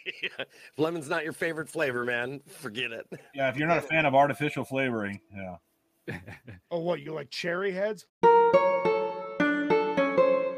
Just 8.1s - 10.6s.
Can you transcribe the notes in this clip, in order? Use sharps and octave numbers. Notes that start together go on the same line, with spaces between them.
A#4
C#5
A4
D4
A4
C#4
C5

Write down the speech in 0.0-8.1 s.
If lemon's not your favorite flavor, man. Forget it. yeah. If you're not a fan of artificial flavoring, yeah. Oh, what? You like cherry heads?